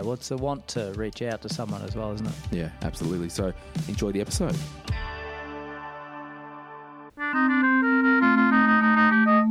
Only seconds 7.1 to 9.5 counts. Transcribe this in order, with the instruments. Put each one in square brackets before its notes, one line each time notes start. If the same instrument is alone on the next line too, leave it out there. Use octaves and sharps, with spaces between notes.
[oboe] D4
[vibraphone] C4 [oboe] D#4
[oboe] D4
[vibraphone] C4 [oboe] C5
[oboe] A#4
[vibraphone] C4
[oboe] A#4
[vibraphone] A3 [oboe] F4
[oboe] F4
[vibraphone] A3 [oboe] D#4
[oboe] D#4
[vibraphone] A3 [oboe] D#4
[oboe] D#4
[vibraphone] A3 [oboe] G4
[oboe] D#5